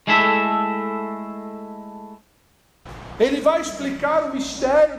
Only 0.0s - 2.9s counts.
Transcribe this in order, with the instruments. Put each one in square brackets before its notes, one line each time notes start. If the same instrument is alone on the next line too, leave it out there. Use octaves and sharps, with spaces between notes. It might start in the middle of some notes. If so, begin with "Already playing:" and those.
[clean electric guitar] G#3 A3 E4 A4 E5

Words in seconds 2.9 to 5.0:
Ele vai explicar o mistério